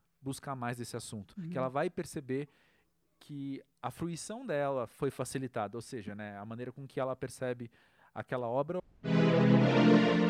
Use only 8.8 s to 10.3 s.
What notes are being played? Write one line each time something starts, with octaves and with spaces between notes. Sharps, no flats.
C3 E3 G#3 B4
F3 A3 D4 F4 A#4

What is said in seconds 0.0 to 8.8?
buscar mais desse assunto, uhum. que ela vai perceber que a fruição dela foi facilitada, ou seja, né, a maneira com que ela percebe aquela obra